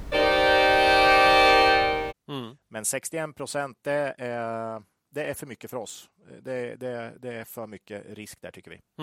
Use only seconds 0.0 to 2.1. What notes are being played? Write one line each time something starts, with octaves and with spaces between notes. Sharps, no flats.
D#4 G4 A#4 C5 D5